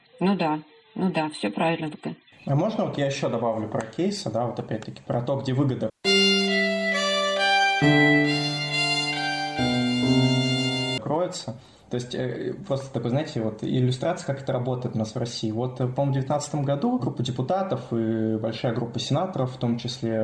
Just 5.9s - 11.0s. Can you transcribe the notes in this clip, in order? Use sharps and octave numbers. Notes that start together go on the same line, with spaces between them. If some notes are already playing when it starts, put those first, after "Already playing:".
G3 F5
E5
D5
G5
D3 E5
F5
F5
G5
B2 F5
C3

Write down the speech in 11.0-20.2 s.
кроется. То есть э, просто такой, знаете, вот иллюстрация, как это работает у нас в России. Вот, э, по-моему, в 2019 году группа депутатов и большая группа сенаторов в том числе